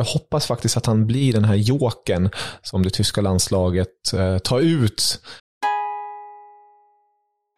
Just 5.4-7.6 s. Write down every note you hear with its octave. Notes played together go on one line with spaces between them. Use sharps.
G#4 D#5 B5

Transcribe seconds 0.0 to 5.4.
Jag hoppas faktiskt att han blir den här joken som det tyska landslaget eh, tar ut